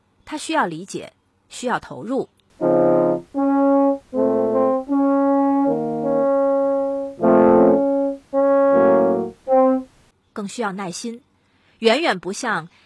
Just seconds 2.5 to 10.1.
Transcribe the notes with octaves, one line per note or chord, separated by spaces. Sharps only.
C#3 F3 C4 D#4
C#4
A#2 A3 C4
C4
C#4
D#3 A#3
C#4
A#2 F3 A3 C4
C#4
C#4
A2 F#3 A#3
C4